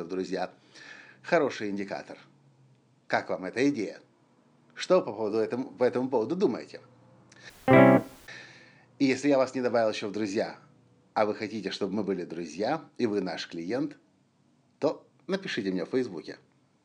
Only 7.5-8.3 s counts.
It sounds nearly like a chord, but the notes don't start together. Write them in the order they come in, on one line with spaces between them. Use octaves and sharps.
C4 C3 E4 G3 C#4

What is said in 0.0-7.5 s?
в друзья, хороший индикатор. Как вам эта идея? Что по, поводу этому, по этому поводу думаете?